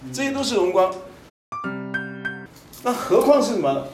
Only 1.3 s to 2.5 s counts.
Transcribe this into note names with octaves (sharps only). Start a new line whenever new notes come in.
D6
C3 G3 F6
G6
G6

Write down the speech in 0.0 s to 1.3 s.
这些都是荣光，